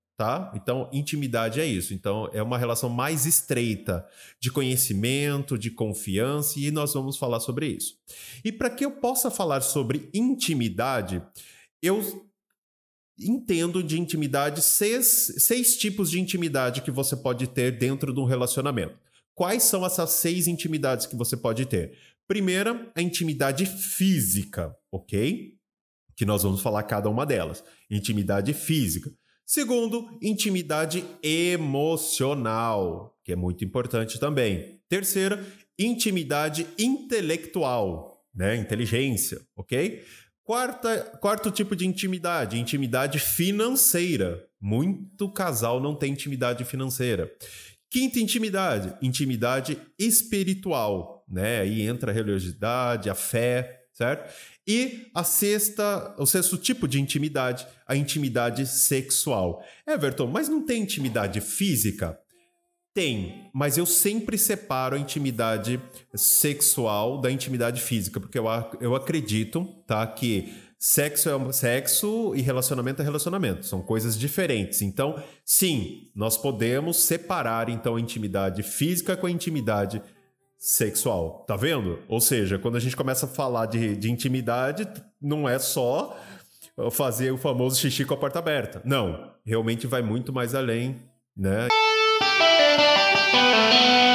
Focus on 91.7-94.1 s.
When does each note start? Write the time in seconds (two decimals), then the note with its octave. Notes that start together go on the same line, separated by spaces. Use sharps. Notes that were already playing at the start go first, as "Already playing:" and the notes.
Already playing: A4
92.21 G4
92.40 E4
92.59 D4
92.78 D4
92.96 G4
93.15 G4
93.34 B3
93.53 A3
93.71 B3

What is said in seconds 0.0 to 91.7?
Tá? Então, intimidade é isso. Então, é uma relação mais estreita de conhecimento, de confiança, e nós vamos falar sobre isso. E para que eu possa falar sobre intimidade, eu entendo de intimidade seis, seis tipos de intimidade que você pode ter dentro de um relacionamento. Quais são essas seis intimidades que você pode ter? Primeira, a intimidade física, ok? Que nós vamos falar cada uma delas. Intimidade física. Segundo, intimidade emocional, que é muito importante também. Terceira, intimidade intelectual, né? Inteligência, ok? Quarta, quarto tipo de intimidade, intimidade financeira. Muito casal não tem intimidade financeira. Quinta intimidade, intimidade espiritual, né? Aí entra a religiosidade, a fé, certo? E a sexta, o sexto tipo de intimidade, a intimidade sexual. Everton, mas não tem intimidade física? Tem, mas eu sempre separo a intimidade sexual da intimidade física, porque eu, eu acredito, tá, que sexo é sexo e relacionamento é relacionamento, são coisas diferentes. Então, sim, nós podemos separar então a intimidade física com a intimidade sexual, tá vendo? Ou seja, quando a gente começa a falar de, de intimidade, não é só fazer o famoso xixi com a porta aberta. Não, realmente vai muito mais além né?